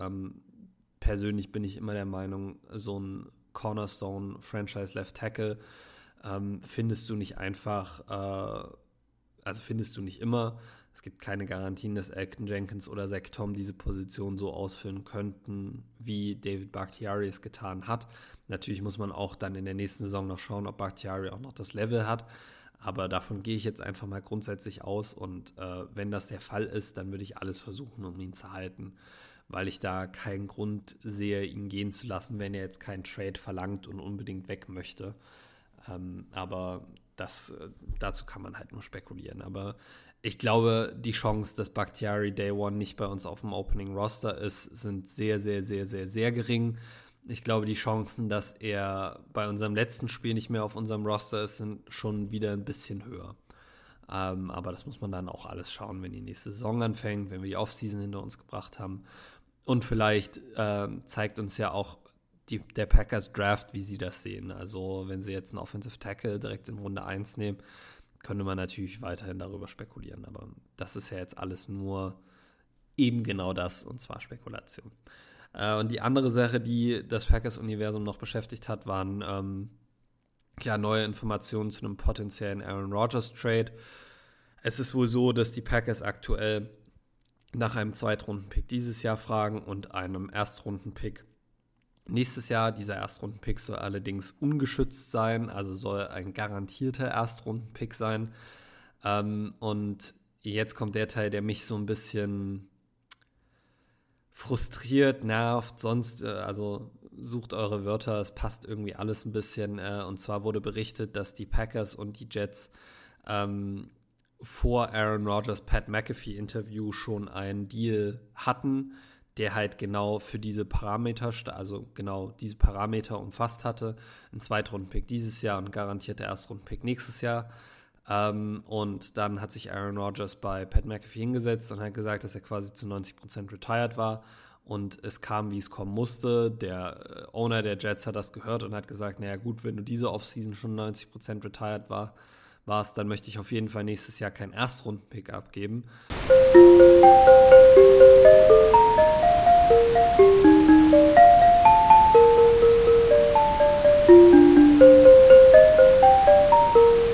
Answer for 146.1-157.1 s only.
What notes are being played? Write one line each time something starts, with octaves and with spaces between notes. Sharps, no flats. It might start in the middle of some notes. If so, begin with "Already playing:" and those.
C5
F4
C5
G5
C5
C5
G4
C5
D#5
A4
A#5
D#5
F5
F5
A#4
F5
G4
D#4
D#4
D5
F5
F5
A5
A5
A#4
A#4
A#4
A#4
D5
A5
D5
D5
F4
D4
D4
C5
C5
C5
D#5
C5
G5
D5
A#5
A#4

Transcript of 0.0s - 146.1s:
Ähm, persönlich bin ich immer der Meinung, so ein Cornerstone Franchise Left Tackle ähm, findest du nicht einfach, äh, also findest du nicht immer. Es gibt keine Garantien, dass Elton Jenkins oder Zach Tom diese Position so ausfüllen könnten, wie David Bakhtiari es getan hat. Natürlich muss man auch dann in der nächsten Saison noch schauen, ob Bakhtiari auch noch das Level hat. Aber davon gehe ich jetzt einfach mal grundsätzlich aus. Und äh, wenn das der Fall ist, dann würde ich alles versuchen, um ihn zu halten, weil ich da keinen Grund sehe, ihn gehen zu lassen, wenn er jetzt keinen Trade verlangt und unbedingt weg möchte. Ähm, aber das, äh, dazu kann man halt nur spekulieren. Aber ich glaube, die Chance, dass Bakhtiari Day One nicht bei uns auf dem Opening Roster ist, sind sehr, sehr, sehr, sehr, sehr gering. Ich glaube, die Chancen, dass er bei unserem letzten Spiel nicht mehr auf unserem Roster ist, sind schon wieder ein bisschen höher. Ähm, aber das muss man dann auch alles schauen, wenn die nächste Saison anfängt, wenn wir die Offseason hinter uns gebracht haben. Und vielleicht äh, zeigt uns ja auch die, der Packers Draft, wie sie das sehen. Also wenn sie jetzt einen Offensive Tackle direkt in Runde 1 nehmen, könnte man natürlich weiterhin darüber spekulieren. Aber das ist ja jetzt alles nur eben genau das, und zwar Spekulation. Äh, und die andere Sache, die das Packers-Universum noch beschäftigt hat, waren ähm, ja, neue Informationen zu einem potenziellen Aaron Rodgers-Trade. Es ist wohl so, dass die Packers aktuell nach einem Zweitrunden-Pick dieses Jahr fragen und einem Erstrunden-Pick Nächstes Jahr, dieser Erstrunden-Pick soll allerdings ungeschützt sein, also soll ein garantierter Erstrunden-Pick sein. Ähm, und jetzt kommt der Teil, der mich so ein bisschen frustriert, nervt, sonst, äh, also sucht eure Wörter, es passt irgendwie alles ein bisschen. Äh, und zwar wurde berichtet, dass die Packers und die Jets ähm, vor Aaron Rodgers Pat McAfee Interview schon einen Deal hatten, der halt genau für diese Parameter, also genau diese Parameter umfasst hatte. Ein Zweitrunden-Pick dieses Jahr und garantierte Erstrunden-Pick nächstes Jahr. Ähm, und dann hat sich Aaron Rodgers bei Pat McAfee hingesetzt und hat gesagt, dass er quasi zu 90% retired war. Und es kam, wie es kommen musste. Der äh, Owner der Jets hat das gehört und hat gesagt, naja gut, wenn du diese Offseason schon 90% retired war, warst, dann möchte ich auf jeden Fall nächstes Jahr keinen Erstrunden-Pick abgeben